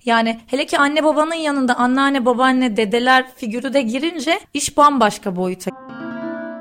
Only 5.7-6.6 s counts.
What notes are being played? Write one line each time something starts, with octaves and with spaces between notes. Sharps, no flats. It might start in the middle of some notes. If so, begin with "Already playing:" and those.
Already playing: C4
A#3
E4
E4
D4